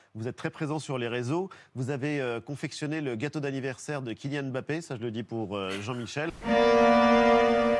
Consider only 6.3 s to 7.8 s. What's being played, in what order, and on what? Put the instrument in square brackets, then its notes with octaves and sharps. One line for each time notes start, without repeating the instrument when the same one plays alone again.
[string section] A#3 B3 D5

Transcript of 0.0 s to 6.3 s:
Vous êtes très présent sur les réseaux. Vous avez euh, confectionné le gâteau d'anniversaire de Kylian Mbappé. Ça, je le dis pour euh, Jean-Michel.